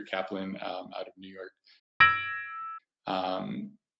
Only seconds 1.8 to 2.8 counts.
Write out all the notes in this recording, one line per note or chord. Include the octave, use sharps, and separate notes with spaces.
E6 G#6 A#6 D7 F#7